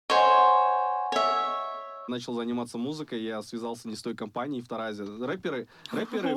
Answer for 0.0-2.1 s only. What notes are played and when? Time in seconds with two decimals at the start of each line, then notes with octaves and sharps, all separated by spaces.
0.10 C5 C#5 D#5 F#5 G#5
1.12 C#5 E5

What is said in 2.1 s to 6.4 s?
начал заниматься музыкой, я связался не с той компанией в Таразе. Рэперы, рэперы